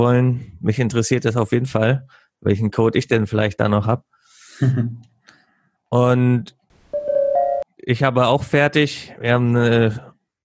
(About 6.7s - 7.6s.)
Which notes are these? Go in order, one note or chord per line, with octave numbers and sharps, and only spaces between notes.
D5
C#5
D5
F5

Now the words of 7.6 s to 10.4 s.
ich habe auch fertig. Wir haben eine